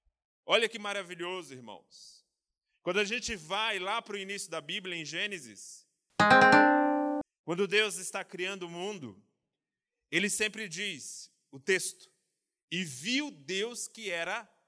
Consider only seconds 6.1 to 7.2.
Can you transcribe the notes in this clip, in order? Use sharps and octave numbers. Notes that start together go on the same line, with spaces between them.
G#3
C4
C4
D4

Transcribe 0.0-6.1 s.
Olha que maravilhoso, irmãos. Quando a gente vai lá para o início da Bíblia, em Gênesis,